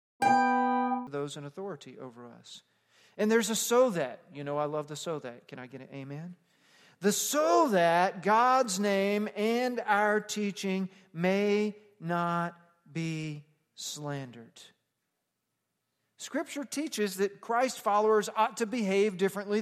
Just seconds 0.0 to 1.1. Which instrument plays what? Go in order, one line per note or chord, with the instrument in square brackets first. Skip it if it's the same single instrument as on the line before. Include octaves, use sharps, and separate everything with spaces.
[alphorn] B3 [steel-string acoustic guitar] G5